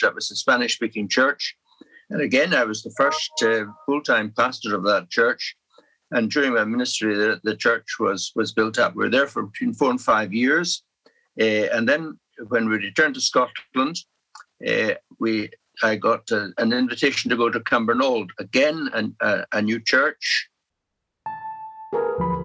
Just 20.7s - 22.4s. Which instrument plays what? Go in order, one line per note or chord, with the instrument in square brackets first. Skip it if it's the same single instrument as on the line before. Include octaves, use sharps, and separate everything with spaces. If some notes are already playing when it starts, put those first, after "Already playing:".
[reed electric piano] A5
[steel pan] G#4 A#4 B4
[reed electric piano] D2 F3 B5